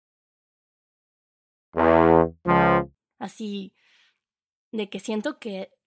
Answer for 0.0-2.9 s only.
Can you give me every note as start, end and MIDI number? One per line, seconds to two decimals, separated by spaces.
1.77 2.22 40
2.46 2.77 37
2.46 2.77 53